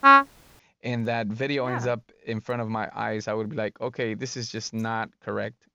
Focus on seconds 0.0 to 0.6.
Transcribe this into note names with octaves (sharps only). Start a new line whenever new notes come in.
C#4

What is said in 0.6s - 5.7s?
and that video ends up in front of my eyes, I would be like, okay, this is just not correct.